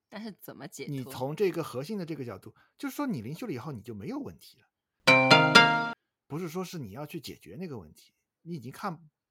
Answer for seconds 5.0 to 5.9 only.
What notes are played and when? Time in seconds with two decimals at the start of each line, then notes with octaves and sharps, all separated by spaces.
5.07 C3 G5
5.31 D#3 F5
5.55 A#3 F5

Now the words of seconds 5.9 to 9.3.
不是说是你要去解决那个问题，你已经看，